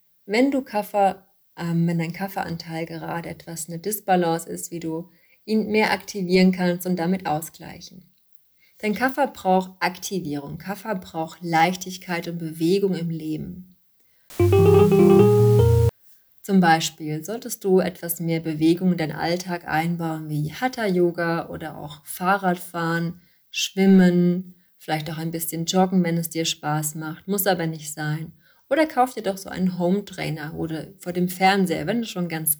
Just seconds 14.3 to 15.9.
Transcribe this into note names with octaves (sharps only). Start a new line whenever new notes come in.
G2 F4
G4
E3
G#4
G4
G3 G#4
G4
G3 F4
G4
A#2 G#4
A#2
F2 A#4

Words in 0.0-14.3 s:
wenn du Kaffer, ähm, wenn dein Kafferanteil gerade etwas eine Disbalance ist, wie du ihn mehr aktivieren kannst und damit ausgleichen. Denn Kaffer braucht Aktivierung. Kaffer braucht Leichtigkeit und Bewegung im Leben.